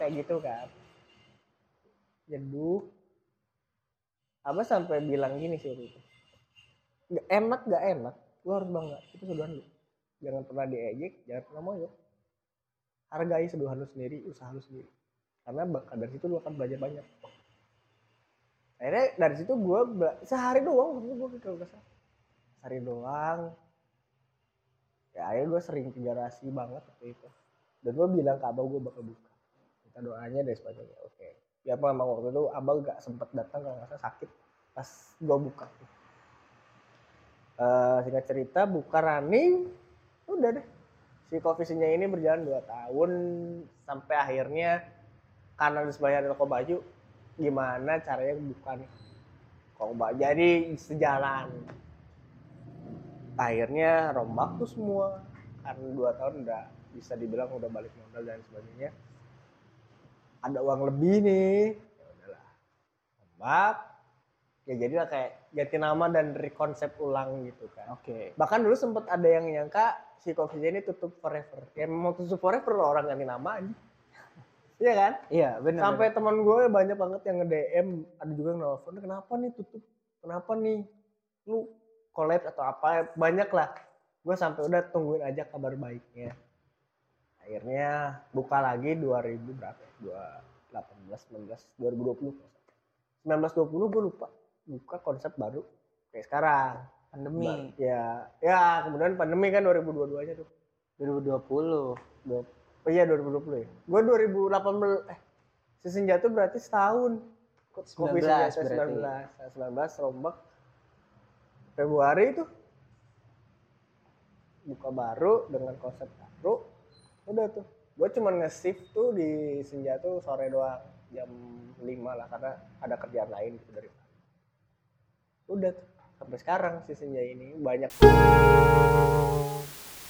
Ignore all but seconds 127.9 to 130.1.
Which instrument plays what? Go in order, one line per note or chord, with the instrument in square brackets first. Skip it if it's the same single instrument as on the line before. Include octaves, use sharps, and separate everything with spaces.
[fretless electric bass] B1 [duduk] D3 [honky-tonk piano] G#4 [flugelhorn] A#4